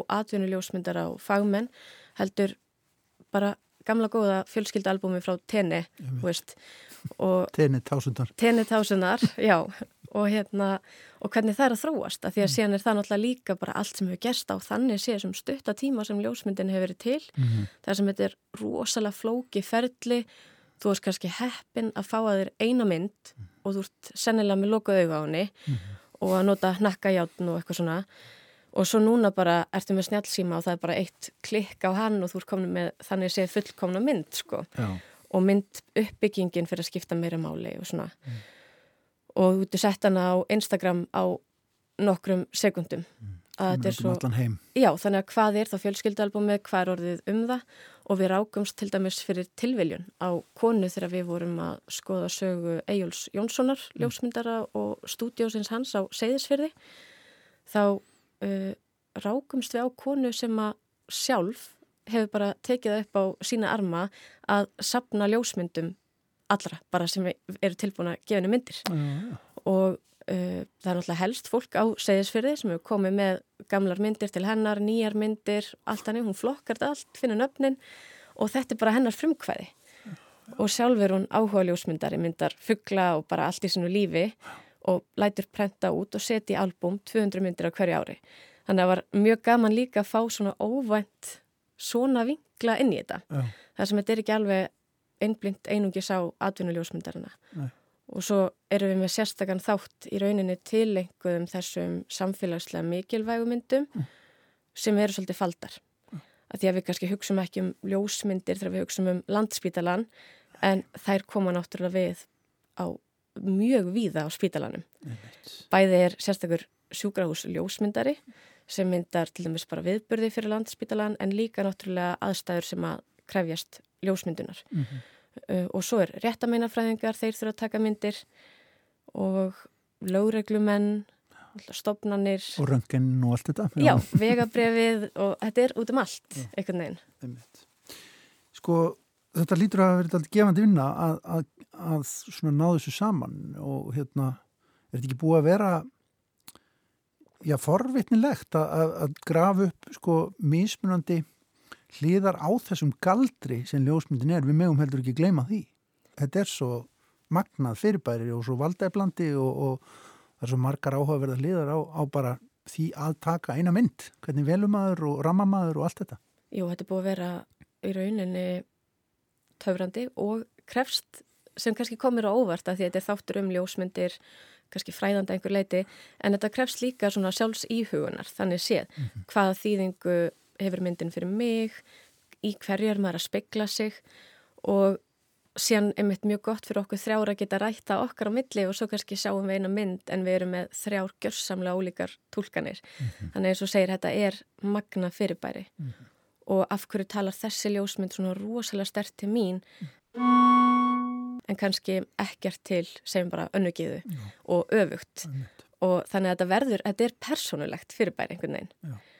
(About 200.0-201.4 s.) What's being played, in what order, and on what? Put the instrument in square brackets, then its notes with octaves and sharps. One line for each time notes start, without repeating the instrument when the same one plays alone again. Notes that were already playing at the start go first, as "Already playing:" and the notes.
[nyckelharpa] B3 C#6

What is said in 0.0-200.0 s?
atvinnuljósmyndar á fagmenn heldur bara gamla góða fjölskyldualbumi frá Tene. Tene tásundar. Tene tásundar, já. Og, hérna, og hvernig það er að þróast. Að því að Mm. síðan er það náttúrulega líka bara allt sem hefur gerst á þannig séð sem stutta tíma sem ljósmyndin hefur verið til. Mhm. Það sem þetta er rosalega flóki ferli. Þú veist kannski heppin að fá að þér eina mynd og þú ert sennilega með lokuð auga á henni og að nota hnakkajátn og eitthvað svona og svo núna bara ertu með snjálfsíma og það er bara eitt klikk á hann og þú ert komin með þannig séð fullkomna mynd sko. Já. og mynd uppbyggingin fyrir að skipta meira máli og svona. Og þú ert sett hana á Instagram á nokkrum sekundum. Að þetta er um svo heim. já, þannig að hvað er þá fjölskyldualbumið, hvað er orðið um það? Og við rákumst til dæmis fyrir tilviljun á konu þegar við vorum að skoða sögu Eyjóls Jónssonar ljósmyndara og stúdiósins hans á Seyðisfyrði þá uh, rákumst við á konu sem að sjálf hefur bara tekið það upp á sína arma að sapna ljósmyndum allra, bara sem eru tilbúin að gefa henni myndir. Já, og uh, það er náttúrulega helst fólk á Seyðisfyrði sem hefur komið með gamlar myndir til hennar, nýjar myndir, allt hannig, hún flokkar þetta allt, finnur nöfnin og þetta er bara hennar frumkvæði. Og sjálf er hún áhuga ljósmyndari, myndar fuggla og bara allt í sinu lífi. og lætur prenta út og setja í albúm 200 myndir á hverju ári. Þannig að það var mjög gaman líka að fá svona óvænt svona vinkla inn í þetta. Já. Það sem þetta er ekki alveg einblind einungis á atvinnuljósmyndarina. Nei. Og svo erum við með sérstakann þátt í rauninni til einhverjum þessum samfélagslega mikilvægu myndum sem eru svolítið faldar. Að því að við kannski hugsaum ekki um ljósmyndir þegar við hugsaum um landspítalan en þær koma náttúrulega við á mjög víða á spítalanum. Bæði er sérstakur sjúkrahús ljósmyndari sem myndar til dæmis bara viðburði fyrir landspítalan en líka náttúrulega aðstæður sem að krefjast ljósmyndunar. Mhm. Uh, og svo er réttameinafræðingar, þeir þurfa að taka myndir og lögreglumenn, stopnanir, Og röngin og allt þetta. já, vegabrefið og þetta er út um allt, einhvern veginn. Sko, þetta lítur að vera alltaf gefandi vinna að, að, að ná þessu saman og hérna, er þetta ekki búið að vera já, forvitnilegt að, að, grafa upp sko mismunandi hliðar á þessum galdri sem ljósmyndin er, við megum heldur ekki gleyma því. Þetta er svo magnað fyrirbæri og svo valdæflandi og, og það er svo margar áhugaverða liðar á, á bara því að taka eina mynd, hvernig velumæður og rammamæður og allt þetta. Jú, þetta búið að vera í rauninni töfrandi og krefst sem kannski komir á óvart að því að þetta er þáttur um ljósmyndir, kannski fræðandi einhver leiti, en þetta krefst líka svona sjálfs íhugunar, þannig séð mm -hmm. hvaða þýðingu hefur myndin fyrir mig, í hverju er maður að spegla sig og síðan er mitt mjög gott fyrir okkur þrjára að geta rætta okkar á milli og svo kannski sjáum við eina mynd en við erum með þrjár gjörsamlega ólíkar tólkanir. Mm -hmm. Þannig eins og segir þetta er magna fyrirbæri. Mm -hmm og af hverju talar þessi ljósmynd svona rosalega stert til mín mm.